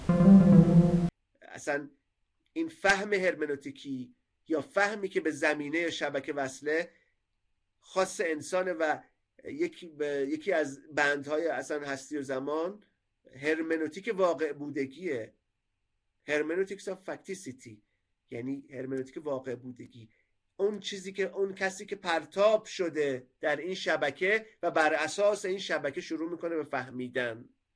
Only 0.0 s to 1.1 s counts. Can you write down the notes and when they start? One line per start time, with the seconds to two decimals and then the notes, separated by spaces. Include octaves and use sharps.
0.09 F3
0.20 F3
0.25 G3
0.40 F3
0.52 E3
0.64 F3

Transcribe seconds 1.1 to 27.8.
اصلا این فهم هرمنوتیکی یا فهمی که به زمینه شبکه وصله خاص انسانه و یکی, یکی از بندهای اصلا هستی و زمان هرمنوتیک واقع بودگیه. hermeneutics of facticity یعنی هرمنوتیک واقع بودگی. اون چیزی که اون کسی که پرتاب شده در این شبکه و بر اساس این شبکه شروع می‌کنه به فهمیدن